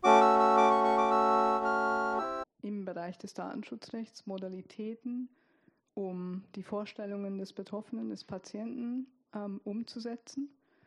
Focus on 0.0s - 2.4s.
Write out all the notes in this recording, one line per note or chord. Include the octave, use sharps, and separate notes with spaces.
A3 C#4 F#4 D6
E6
E6
D6
C#6
C#6
D6
E6
F6
C4 E4 G4 E6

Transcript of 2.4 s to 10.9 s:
im Bereich des Datenschutzrechts Modalitäten, um die Vorstellungen des Betroffenen, des Patienten ähm, umzusetzen.